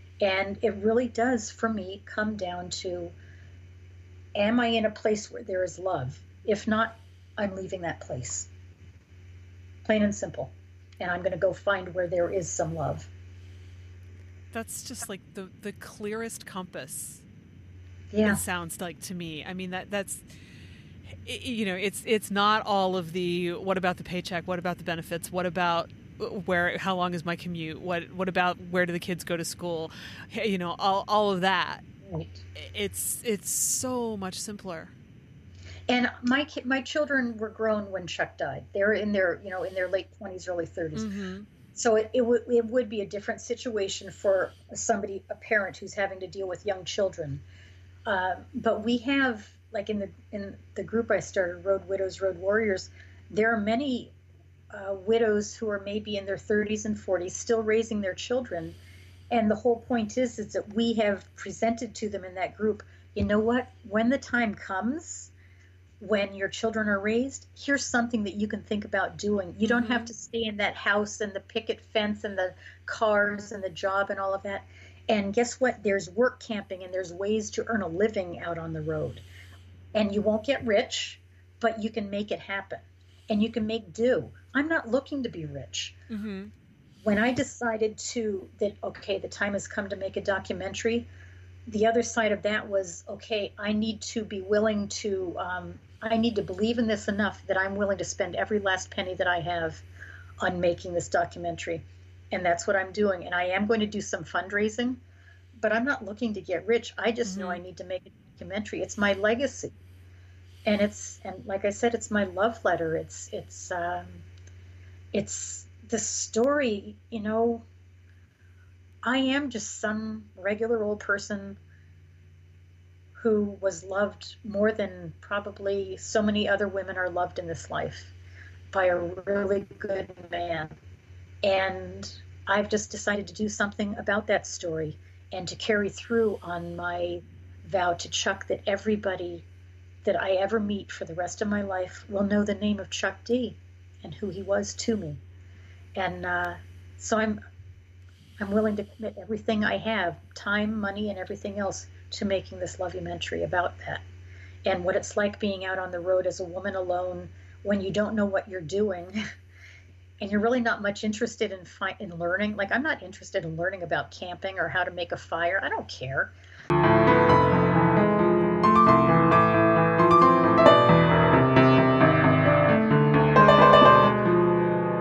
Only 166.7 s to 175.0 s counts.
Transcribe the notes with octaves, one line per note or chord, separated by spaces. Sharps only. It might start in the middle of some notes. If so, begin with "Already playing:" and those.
Already playing: D2 F3
A2
B3
F1 B5
F2
E3
G#3
F3
F3
A3 C6
D6
C2 C6
E3
A2 D6
A2
E3
F3 C6
D6
C4 C6
A2
E5
B2 D5
E2
E1
C3
C3
C3
G#1
G#1
D4
A3
D3
D2
G#3 C5
D5
B3 C5
D5
B2 C5
G#3
F3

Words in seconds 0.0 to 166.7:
and it really does, for me, come down to am I in a place where there is love? If not, I'm leaving that place. Plain and simple. And I'm going to go find where there is some love. That's just like the, the clearest compass. Yeah. It sounds like to me. I mean, that that's you know it's it's not all of the what about the paycheck what about the benefits what about where how long is my commute? What what about where do the kids go to school? You know all, all of that. Right. it's it's so much simpler. And my my children were grown when Chuck died. They're in their you know in their late 20s early 30s mm-hmm. so it, it, w- it would be a different situation for somebody a parent who's having to deal with young children. Uh, but we have like in the in the group I started Road Widows Road Warriors there are many uh, widows who are maybe in their 30s and 40s still raising their children. And the whole point is is that we have presented to them in that group you know what? When the time comes when your children are raised here's something that you can think about doing. You don't mm-hmm. have to stay in that house and the picket fence and the cars and the job and all of that. And guess what? There's work camping and there's ways to earn a living out on the road. And you won't get rich but you can make it happen and you can make do. I'm not looking to be rich. Mm-hmm. When I decided to that okay, the time has come to make a documentary. The other side of that was okay. I need to be willing to. Um, I need to believe in this enough that I'm willing to spend every last penny that I have on making this documentary, and that's what I'm doing. And I am going to do some fundraising, but I'm not looking to get rich. I just mm-hmm. know I need to make a documentary. It's my legacy and it's and like I said, it's my love letter. It's it's um, it's the story. You know, I am just some regular old person who was loved more than probably so many other women are loved in this life by a really good man. And I've just decided to do something about that story and to carry through on my vow to Chuck that everybody that I ever meet for the rest of my life will know the name of Chuck D and who he was to me. And uh, so I'm I'm willing to commit everything I have, time, money, and everything else, to making this lovumentary about that. and what it's like being out on the road as a woman alone when you don't know what you're doing and you're really not much interested in fi- in learning like i'm not interested in learning about camping or how to make a fire i don't care